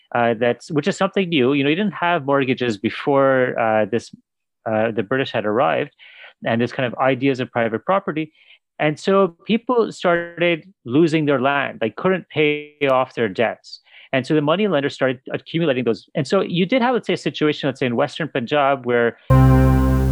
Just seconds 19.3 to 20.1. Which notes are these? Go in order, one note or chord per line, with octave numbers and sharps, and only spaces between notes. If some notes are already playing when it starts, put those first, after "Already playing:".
Already playing: C2 C3 C4